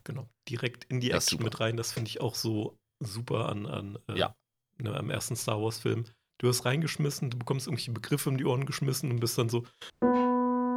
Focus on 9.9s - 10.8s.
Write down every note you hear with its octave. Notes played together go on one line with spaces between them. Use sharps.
B3